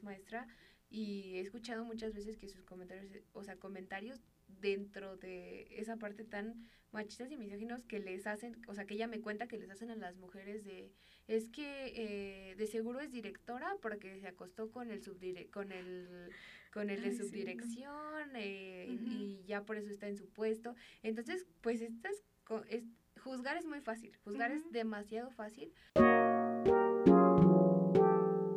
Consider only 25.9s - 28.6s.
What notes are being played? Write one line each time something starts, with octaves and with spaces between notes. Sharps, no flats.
A#3 F#4 C#5 D#5
G4 A#4
F#3 C#4 F4 G#4
E3 F#3
G4 A4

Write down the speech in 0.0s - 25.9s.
maestra y he escuchado muchas veces que sus comentarios, o sea, comentarios dentro de esa parte tan machistas y misóginos que les hacen, o sea, que ella me cuenta que les hacen a las mujeres de, es que eh, de seguro es directora porque se acostó con el subdire con el con el de subdirección eh, y ya por eso está en su puesto. Entonces, pues estas es, juzgar es muy fácil, juzgar es demasiado fácil,